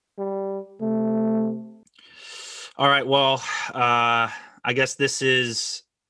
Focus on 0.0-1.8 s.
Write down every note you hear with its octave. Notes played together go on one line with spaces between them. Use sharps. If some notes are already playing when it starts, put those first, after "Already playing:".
G3
C3 A3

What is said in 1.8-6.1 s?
all right well uh i guess this is